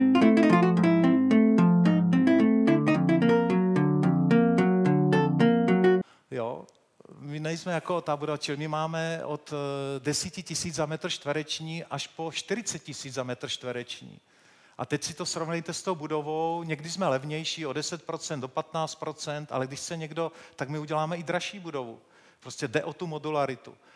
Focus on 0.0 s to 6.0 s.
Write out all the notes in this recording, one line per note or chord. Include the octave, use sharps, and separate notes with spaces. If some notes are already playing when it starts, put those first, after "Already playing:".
Already playing: G#2 C4
F4
A3 E4
E4
D#4
F3 F4
F#4
G#2
E4
C4
A3
F3
G#2 D#4
C4
E4
A3
D3 E4
D#4
F2
E4
A#3
A#4
F#3
D3
F2
A#3
F#3
D3
F2 A4
A#3
F#3
F#4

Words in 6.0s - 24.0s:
Jo? my nejsme jako ta budova, čili my máme od 10 eh, tisíc za metr čtvereční až po 40 tisíc za metr čtvereční. A teď si to srovnejte s tou budovou, někdy jsme levnější o 10%, do 15%, ale když se někdo, tak my uděláme i dražší budovu. Prostě jde o tu modularitu.